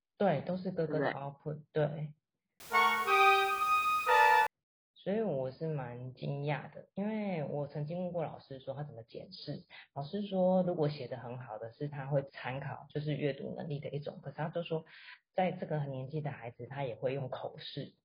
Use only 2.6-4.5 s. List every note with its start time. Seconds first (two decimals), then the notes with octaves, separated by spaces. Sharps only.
2.71 A3 A#4 F#5 A#5 C#6
3.06 G4 G5 D#6
3.59 D#6
4.07 A#4 B4 D5 F5 A5 A#5